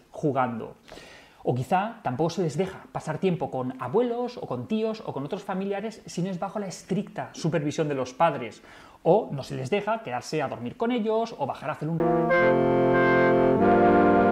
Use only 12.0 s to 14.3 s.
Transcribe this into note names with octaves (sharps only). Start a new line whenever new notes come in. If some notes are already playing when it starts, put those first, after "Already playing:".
Already playing: E3 A#3 F4
C3 F3 A3 C5
C5
G2 F3 A#3 D4 F4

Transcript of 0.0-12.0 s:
jugando. O quizá tampoco se les deja pasar tiempo con abuelos o con tíos o con otros familiares si no es bajo la estricta supervisión de los padres. O no se les deja quedarse a dormir con ellos o bajar a hacer un